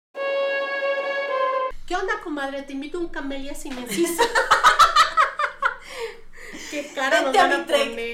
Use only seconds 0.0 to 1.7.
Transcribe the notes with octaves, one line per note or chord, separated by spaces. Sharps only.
C#5
C#5
C5